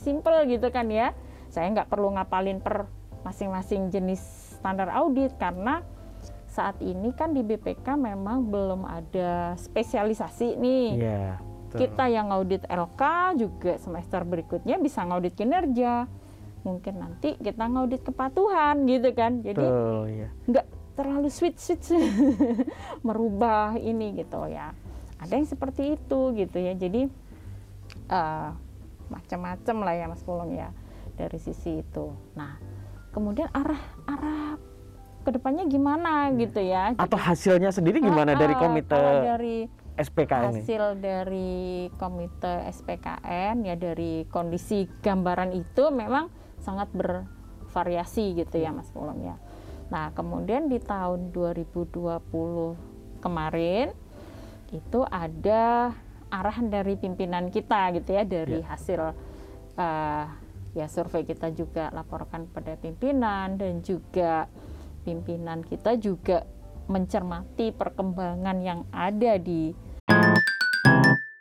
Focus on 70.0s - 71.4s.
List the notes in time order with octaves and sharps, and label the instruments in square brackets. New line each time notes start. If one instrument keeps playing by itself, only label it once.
[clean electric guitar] A2 F3 G#3 [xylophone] G#6
[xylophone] A6
A6
G6
F#6
G6
[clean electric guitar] C#2 C3 E3 [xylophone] G#6
[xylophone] A6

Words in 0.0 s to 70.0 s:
simple gitu kan ya. Saya nggak perlu ngapalin per masing-masing jenis standar audit karena saat ini kan di BPK memang belum ada spesialisasi nih. Iya. betul. Kita yang ngaudit LK juga semester berikutnya bisa ngaudit kinerja. Mungkin nanti kita ngaudit kepatuhan gitu kan. Jadi iya. nggak terlalu sweet sweet merubah ini gitu ya ada yang seperti itu gitu ya jadi eh, macam-macam lah ya Mas Pulung ya dari sisi itu nah kemudian arah arah ke depannya gimana gitu ya Atau hasilnya sendiri gimana Ah, dari komite dari SPK ini? hasil dari komite SPKN ya dari kondisi gambaran itu memang sangat bervariasi gitu ya Mas Pulung ya. Nah, kemudian di tahun 2020 kemarin itu ada arahan dari pimpinan kita gitu ya dari hasil eh, ya survei kita juga laporkan pada pimpinan dan juga pimpinan kita juga mencermati perkembangan yang ada di